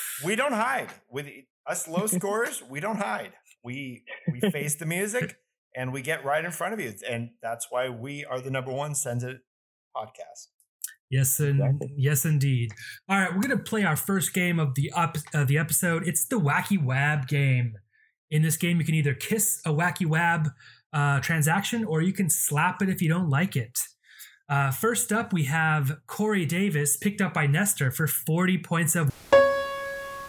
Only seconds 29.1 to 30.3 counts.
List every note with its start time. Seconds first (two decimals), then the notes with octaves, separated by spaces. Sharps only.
29.33 C#5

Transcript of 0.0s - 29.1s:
we don't hide with us low scorers. We don't hide. We we face the music and we get right in front of you, and that's why we are the number one Send It podcast. Yes, and Exactly. yes, indeed. All right, we're gonna play our first game of the up uh, the episode. It's the Wacky Wab game. In this game, you can either kiss a Wacky Wab uh, transaction or you can slap it if you don't like it. Uh, first up, we have Corey Davis picked up by Nestor for 40 points of